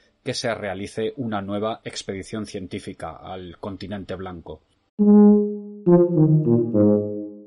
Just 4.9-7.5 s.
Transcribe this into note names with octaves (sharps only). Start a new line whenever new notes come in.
G#3
F3
D#3
A#2
G#2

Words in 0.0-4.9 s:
que se realice una nueva expedición científica al continente blanco.